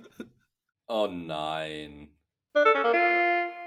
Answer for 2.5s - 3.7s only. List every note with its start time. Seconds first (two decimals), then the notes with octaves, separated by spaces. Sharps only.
2.55 D4
2.65 A4
2.74 C#4
2.84 A#3
2.94 F4